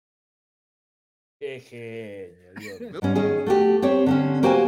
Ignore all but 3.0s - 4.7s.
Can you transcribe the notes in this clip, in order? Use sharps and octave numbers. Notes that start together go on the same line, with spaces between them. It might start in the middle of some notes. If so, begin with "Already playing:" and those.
G#2 G3 C#4
D#3 C#4 G#4
A3 F#4 G4
C4 G4 C5 C#5
D3 C4 C#4
A#3 F#4 G4 C5 G5 G#5